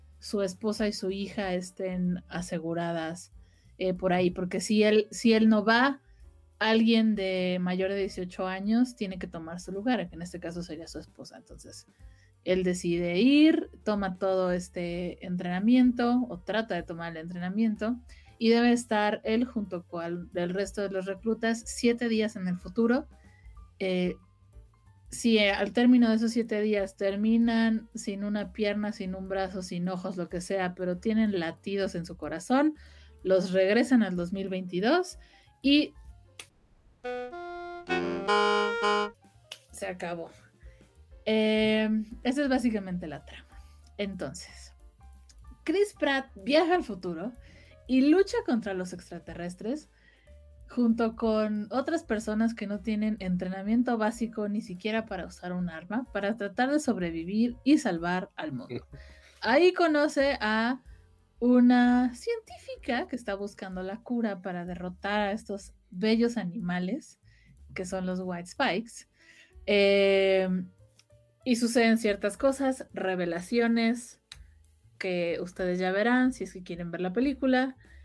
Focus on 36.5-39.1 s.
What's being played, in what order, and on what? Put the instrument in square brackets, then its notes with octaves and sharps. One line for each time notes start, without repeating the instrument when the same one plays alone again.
[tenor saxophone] B3
F4
[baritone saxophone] F2 [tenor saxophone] F#4
[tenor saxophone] G3
[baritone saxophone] G#3 [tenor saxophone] A#4
[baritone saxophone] G#3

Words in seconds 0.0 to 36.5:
su esposa y su hija estén aseguradas eh, por ahí, porque si él, si él no va, alguien de mayor de 18 años tiene que tomar su lugar, que en este caso sería su esposa. Entonces, él decide ir, toma todo este entrenamiento o trata de tomar el entrenamiento y debe estar él junto con el resto de los reclutas siete días en el futuro. Eh, si eh, al término de esos siete días terminan sin una pierna, sin un brazo, sin ojos, lo que sea, pero tienen latidos en su corazón, los regresan al 2022 y